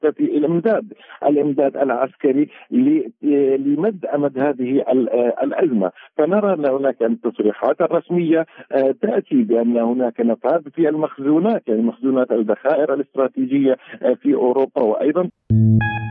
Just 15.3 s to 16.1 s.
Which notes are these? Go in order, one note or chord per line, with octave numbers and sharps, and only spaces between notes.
A2
G#5